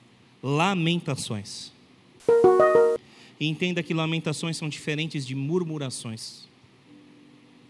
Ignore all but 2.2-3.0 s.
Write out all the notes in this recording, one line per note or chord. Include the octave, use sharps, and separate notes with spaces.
A#4
F#4
D#5
A#4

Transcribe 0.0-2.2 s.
lamentações.